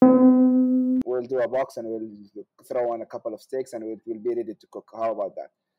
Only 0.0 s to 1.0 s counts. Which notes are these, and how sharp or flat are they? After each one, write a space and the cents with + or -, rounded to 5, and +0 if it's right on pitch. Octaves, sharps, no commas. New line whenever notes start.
C4 -45